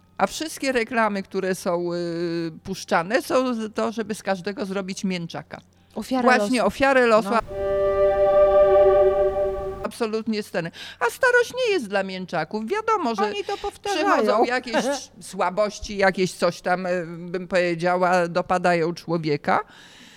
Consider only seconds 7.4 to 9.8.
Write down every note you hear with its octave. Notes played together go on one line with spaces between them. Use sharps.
G4 D5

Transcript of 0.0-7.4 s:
A wszystkie reklamy, które są y, puszczane, są to, żeby z każdego zrobić mięczaka. Ofiara Właśnie losu. ofiarę losu, No.